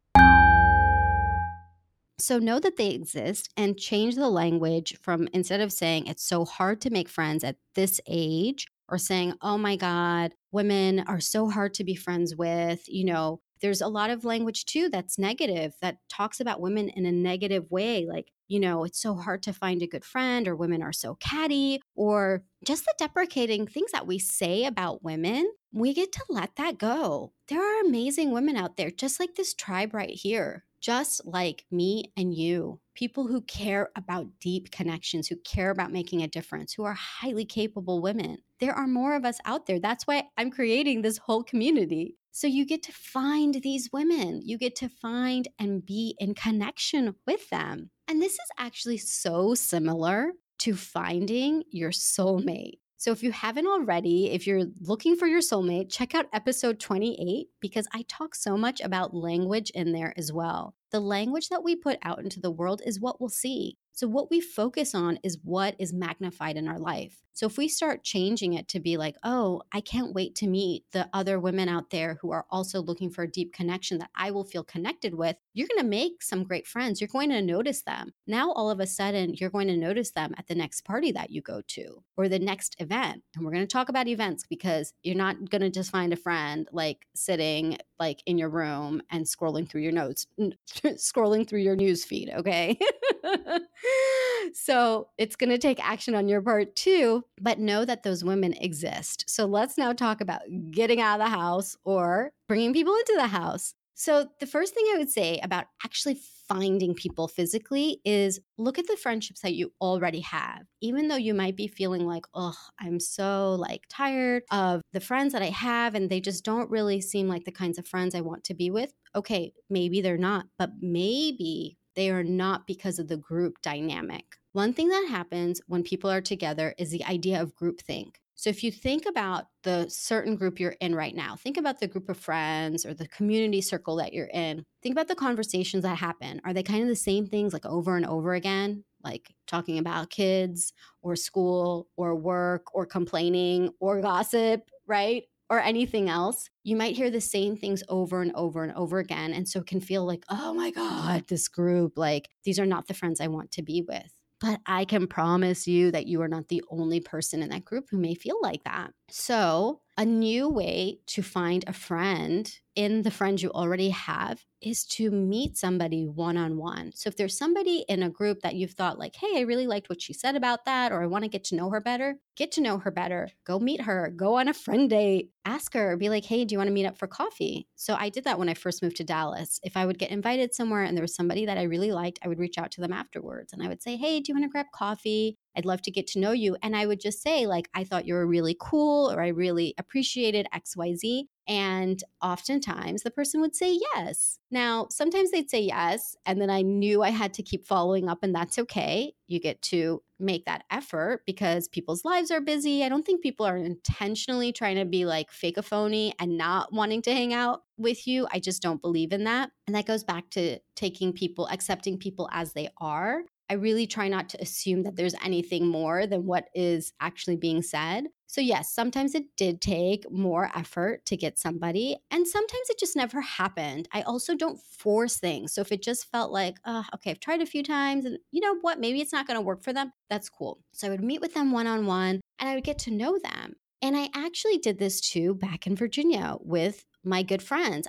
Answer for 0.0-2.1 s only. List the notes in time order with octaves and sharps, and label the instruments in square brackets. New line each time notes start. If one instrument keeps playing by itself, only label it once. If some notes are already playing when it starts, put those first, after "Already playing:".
[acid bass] C2 [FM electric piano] F2 [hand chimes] G#5 G6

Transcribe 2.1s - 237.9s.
So know that they exist and change the language from instead of saying it's so hard to make friends at this age or saying, oh my God, women are so hard to be friends with, you know, there's a lot of language too that's negative that talks about women in a negative way like you know it's so hard to find a good friend or women are so catty or just the deprecating things that we say about women we get to let that go. There are amazing women out there just like this tribe right here just like me and you people who care about deep connections who care about making a difference who are highly capable women there are more of us out there that's why i'm creating this whole community so you get to find these women, you get to find and be in connection with them. And this is actually so similar to finding your soulmate. So if you haven't already, if you're looking for your soulmate, check out episode 28 because I talk so much about language in there as well. The language that we put out into the world is what we'll see. So, what we focus on is what is magnified in our life. So, if we start changing it to be like, oh, I can't wait to meet the other women out there who are also looking for a deep connection that I will feel connected with, you're going to make some great friends. You're going to notice them. Now, all of a sudden, you're going to notice them at the next party that you go to or the next event. And we're going to talk about events because you're not going to just find a friend like sitting like in your room and scrolling through your notes, scrolling through your news feed. Okay. so it's going to take action on your part too, but know that those women exist. So let's now talk about getting out of the house or bringing people into the house. So, the first thing I would say about actually finding people physically is look at the friendships that you already have. Even though you might be feeling like, oh, I'm so like tired of the friends that I have and they just don't really seem like the kinds of friends I want to be with. Okay, maybe they're not, but maybe they are not because of the group dynamic. One thing that happens when people are together is the idea of groupthink. So if you think about the certain group you're in right now, think about the group of friends or the community circle that you're in. Think about the conversations that happen. Are they kind of the same things like over and over again? Like talking about kids or school or work or complaining or gossip, right? Or anything else, you might hear the same things over and over and over again. And so it can feel like, oh my God, this group, like these are not the friends I want to be with. But I can promise you that you are not the only person in that group who may feel like that. So, a new way to find a friend in the friends you already have is to meet somebody one on one. So if there's somebody in a group that you've thought like, "Hey, I really liked what she said about that," or "I want to get to know her better," get to know her better. Go meet her. Go on a friend date. Ask her. Be like, "Hey, do you want to meet up for coffee?" So I did that when I first moved to Dallas. If I would get invited somewhere and there was somebody that I really liked, I would reach out to them afterwards and I would say, "Hey, do you want to grab coffee?" I'd love to get to know you. And I would just say, like, I thought you were really cool or I really appreciated XYZ. And oftentimes the person would say yes. Now, sometimes they'd say yes. And then I knew I had to keep following up, and that's okay. You get to make that effort because people's lives are busy. I don't think people are intentionally trying to be like fake a phony and not wanting to hang out with you. I just don't believe in that. And that goes back to taking people, accepting people as they are I really try not to assume that there's anything more than what is actually being said. So, yes, sometimes it did take more effort to get somebody, and sometimes it just never happened. I also don't force things. So, if it just felt like, oh, okay, I've tried a few times, and you know what, maybe it's not going to work for them, that's cool. So, I would meet with them one on one and I would get to know them. And I actually did this too back in Virginia with my good friends.